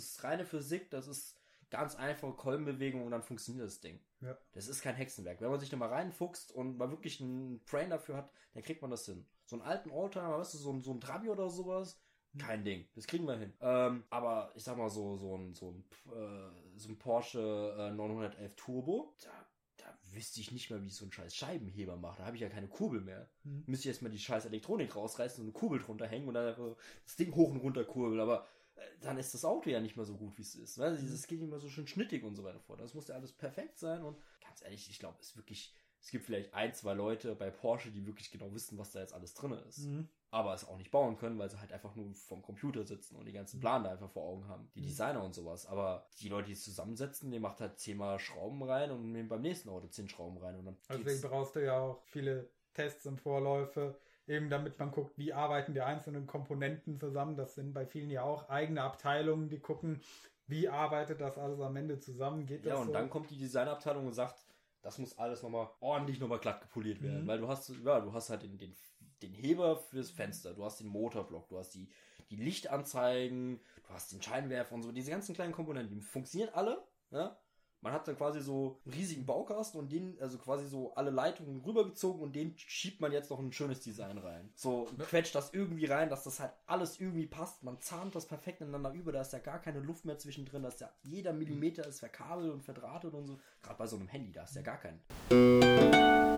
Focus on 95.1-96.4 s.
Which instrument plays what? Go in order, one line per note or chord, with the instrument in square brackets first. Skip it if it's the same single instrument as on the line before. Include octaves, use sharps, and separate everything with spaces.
[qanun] B2
G5
A3 D4
F#5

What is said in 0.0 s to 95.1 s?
ist reine Physik. Das ist ganz einfache Kolbenbewegung und dann funktioniert das Ding. Ja. Das ist kein Hexenwerk. Wenn man sich da mal reinfuchst und mal wirklich einen Brain dafür hat, dann kriegt man das hin. So einen alten Oldtimer, weißt du, so ein, so ein Trabi oder sowas, kein Ding. Das kriegen wir hin. Ähm, aber ich sag mal so, so ein, so ein, äh, so ein Porsche äh, 911 Turbo, da, da wüsste ich nicht mehr, wie ich so einen scheiß Scheibenheber mache. Da habe ich ja keine Kurbel mehr. Hm. Müsste ich erstmal die scheiß Elektronik rausreißen und eine Kurbel drunter hängen und dann das Ding hoch und runter kurbeln. Aber dann ist das Auto ja nicht mehr so gut, wie es ist. Ne? Es geht nicht mehr so schön schnittig und so weiter vor. Das muss ja alles perfekt sein und ganz ehrlich, ich glaube, es wirklich, es gibt vielleicht ein, zwei Leute bei Porsche, die wirklich genau wissen, was da jetzt alles drin ist. Mhm. Aber es auch nicht bauen können, weil sie halt einfach nur vom Computer sitzen und die ganzen Plan da einfach vor Augen haben. Die mhm. Designer und sowas. Aber die Leute, die es zusammensetzen, die macht halt zehnmal Schrauben rein und nehmen beim nächsten Auto zehn Schrauben rein und dann. Also deswegen brauchst du ja auch viele Tests und Vorläufe, eben damit man guckt, wie arbeiten die einzelnen Komponenten zusammen. Das sind bei vielen ja auch eigene Abteilungen, die gucken, wie arbeitet das alles am Ende zusammen. Geht ja, das und so? dann kommt die Designabteilung und sagt, das muss alles nochmal ordentlich nochmal glatt gepoliert werden, mhm. weil du hast, ja, du hast halt den, den, den Heber fürs Fenster, du hast den Motorblock, du hast die, die Lichtanzeigen, du hast den Scheinwerfer und so, diese ganzen kleinen Komponenten, die funktionieren alle, ja, man hat dann quasi so einen riesigen Baukasten und den, also quasi so alle Leitungen rübergezogen und den schiebt man jetzt noch ein schönes Design rein. So quetscht das irgendwie rein, dass das halt alles irgendwie passt. Man zahnt das perfekt ineinander über, da ist ja gar keine Luft mehr zwischendrin, da ist ja jeder Millimeter ist verkabelt und verdrahtet und so. Gerade bei so einem Handy, da ist ja gar kein.